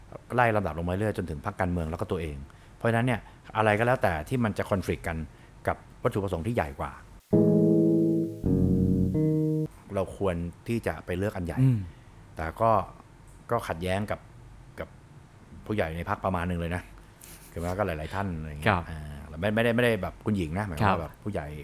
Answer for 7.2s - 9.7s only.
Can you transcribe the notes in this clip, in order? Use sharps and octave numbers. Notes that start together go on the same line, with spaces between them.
A2 E3 G#3
F1 F#2
D#3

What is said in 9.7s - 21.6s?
เราควรที่จะไปเลือกอันใหญ่อืมแต่ก็ก็ขัดแย้งกับกับผู้ใหญ่ในพรรคประมาณหนึ่งเลยนะคือว่าก็หลาย ๆ ท่านอะไรอย่างคเงี้รัยบอ่าแล้วไม่ไม่ได้ไม่ได้แบบคุณหญิงนะหมายความครับว่าแบบผู้ใหญ่